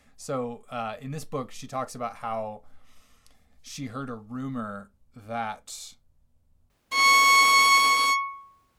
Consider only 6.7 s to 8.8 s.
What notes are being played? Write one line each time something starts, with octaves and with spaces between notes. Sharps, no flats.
C#6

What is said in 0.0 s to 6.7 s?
So uh, in this book, she talks about how she heard a rumor that